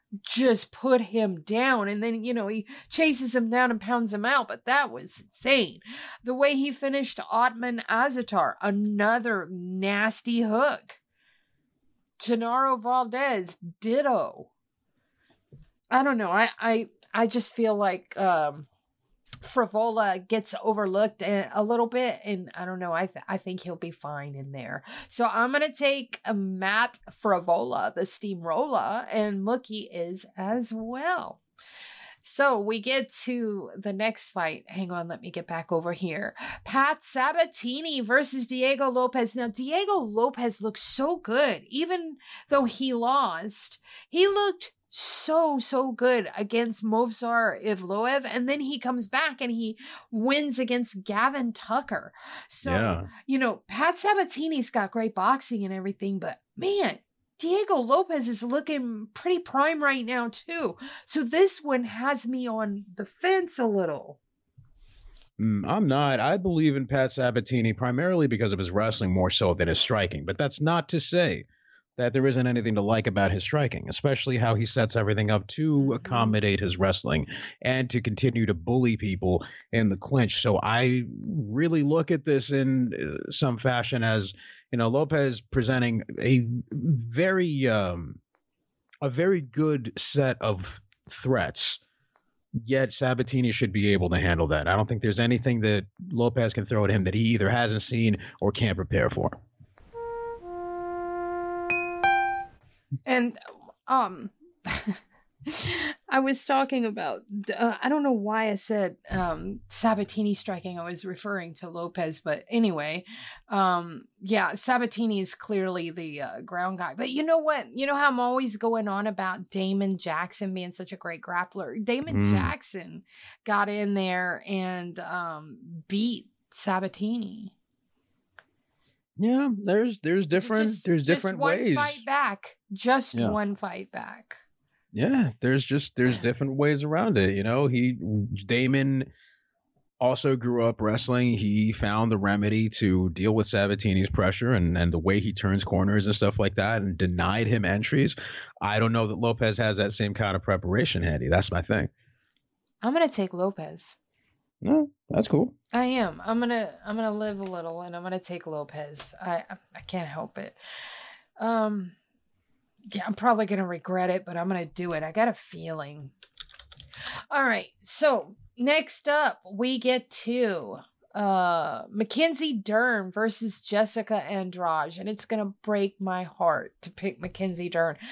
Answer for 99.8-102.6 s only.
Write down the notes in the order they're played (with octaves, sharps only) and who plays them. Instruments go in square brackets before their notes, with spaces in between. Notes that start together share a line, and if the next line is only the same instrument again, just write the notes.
[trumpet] A#4
F4
[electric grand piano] D#7
G5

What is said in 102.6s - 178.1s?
And um I was talking about uh, I don't know why I said um Sabatini striking I was referring to Lopes but anyway um yeah Sabatini is clearly the uh, ground guy but you know what you know how I'm always going on about Damon Jackson being such a great grappler Damon Mm. Jackson got in there and um beat Sabatini Yeah, there's there's different Just- there's just different one ways. fight back just Yeah. one fight back Yeah, there's just there's different ways around it. You know, he Damon also grew up wrestling. He found the remedy to deal with Sabatini's pressure and and the way he turns corners and stuff like that, and denied him entries. I don't know that Lopes has that same kind of preparation handy. That's my thing. I'm gonna take Lopes No, that's cool. I am. I'm gonna I'm gonna live a little and I'm gonna take Lopes. I I, I can't help it. Um yeah, I'm probably gonna regret it, but I'm gonna do it. I got a feeling. All right, so next up we get to uh Mackenzie Dern versus Jessica Andrade, and it's gonna break my heart to pick Mackenzie Dern.